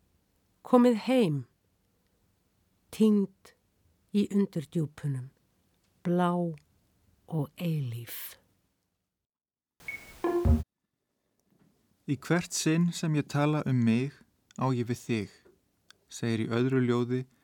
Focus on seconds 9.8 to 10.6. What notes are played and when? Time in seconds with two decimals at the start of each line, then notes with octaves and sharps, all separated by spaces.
9.88 C#7
10.24 F4
10.45 D#2